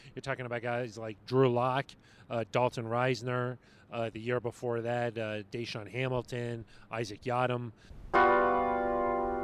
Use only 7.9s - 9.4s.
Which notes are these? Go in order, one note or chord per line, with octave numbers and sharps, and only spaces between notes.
G3 B3 F4 F#4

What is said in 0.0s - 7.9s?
You're talking about guys like Drew Lock, uh, Dalton Risner. Uh, the year before that, uh, DaeSean Hamilton, Isaac Yiadom.